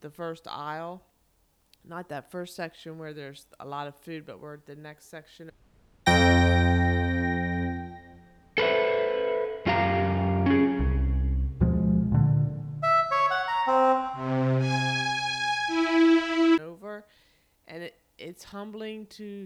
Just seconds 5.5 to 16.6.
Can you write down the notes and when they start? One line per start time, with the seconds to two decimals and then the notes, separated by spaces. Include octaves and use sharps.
6.06 F2 G5 A#6
8.58 A4 B4 C5 E5
9.66 F#2 F4 G4 F5 A#5
10.46 C#4 G#4
10.79 C2
11.60 D2 B2 F3 G#3
12.12 A#2 D3
12.83 E5
13.11 C#5
13.31 F#5
13.48 A#5
13.67 C4
14.13 C3
14.58 G#5
15.67 E4